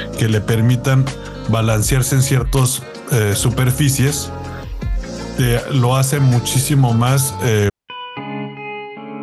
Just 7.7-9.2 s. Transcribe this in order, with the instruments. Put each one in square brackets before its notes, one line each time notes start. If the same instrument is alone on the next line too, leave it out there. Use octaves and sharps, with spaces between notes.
[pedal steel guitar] B4
C#3 G#3 D4 G#4
G#4
D3 A3 C#4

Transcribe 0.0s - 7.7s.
que le permitan balancearse en ciertas eh, superficies, eh, lo hace muchísimo más,